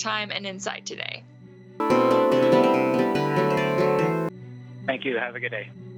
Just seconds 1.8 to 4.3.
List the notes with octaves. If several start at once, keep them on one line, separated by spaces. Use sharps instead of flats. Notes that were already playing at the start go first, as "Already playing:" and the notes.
Already playing: A3 D4 E4 A4
B2 C4
A3 D4
C3 D4
E4
G3 B3 D4
C4
C3
G3 B3
D3 B4
F#3 A3
C5
D3 D5
F#3 A3
E3 C5